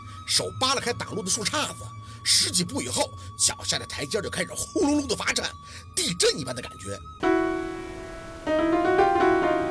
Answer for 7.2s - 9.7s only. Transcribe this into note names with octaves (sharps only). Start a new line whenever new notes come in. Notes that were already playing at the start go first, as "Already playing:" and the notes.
E4 F#4
D#4
E4
F4
F#4
F4 G4
F4
E4 F#4
D#4 F4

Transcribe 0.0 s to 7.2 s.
手扒拉开挡路的树杈子，十几步以后，脚下的台阶就开始呼隆隆的发颤，地震一般的感觉。